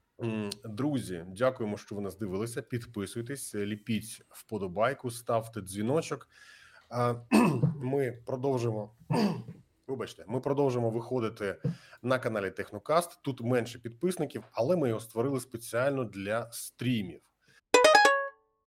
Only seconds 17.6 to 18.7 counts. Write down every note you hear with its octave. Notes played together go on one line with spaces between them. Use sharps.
B4
D#5
G#5
C#5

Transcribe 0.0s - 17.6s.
Друзі, дякуємо, що ви нас дивилися. Підписуйтесь, ліпіть вподобайку, ставте дзвіночок. Ми продовжимо. Вибачте, ми продовжимо виходити на каналі Технокаст. Тут менше підписників, але ми його створили спеціально для стрімів.